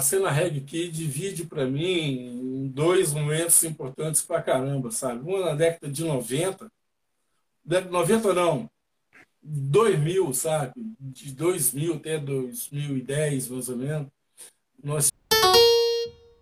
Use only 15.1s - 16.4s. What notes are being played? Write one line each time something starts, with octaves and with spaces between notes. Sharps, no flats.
A4
F#4
A#4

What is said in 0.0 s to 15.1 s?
a cena reggae aqui divide para mim dois momentos importantes para caramba, sabe? Uma na década de 90, década de 90 não, 2000, sabe? De 2000 até 2010, mais ou menos, nós